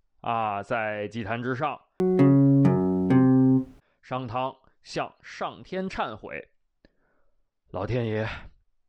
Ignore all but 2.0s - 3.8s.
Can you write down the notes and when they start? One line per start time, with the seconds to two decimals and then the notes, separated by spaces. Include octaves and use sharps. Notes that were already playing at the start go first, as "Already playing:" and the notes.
Already playing: F#3
2.19 C#3
2.65 F#2
3.10 C3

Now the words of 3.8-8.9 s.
商汤向上天忏悔：“老天爷，